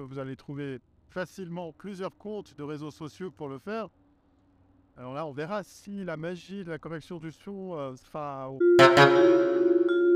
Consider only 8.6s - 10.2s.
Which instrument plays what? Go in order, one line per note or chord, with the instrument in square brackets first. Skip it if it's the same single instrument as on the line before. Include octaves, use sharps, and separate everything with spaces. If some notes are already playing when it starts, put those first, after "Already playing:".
Already playing: [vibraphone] F4
[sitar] C3
C#3
[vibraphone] E4 F#4
F4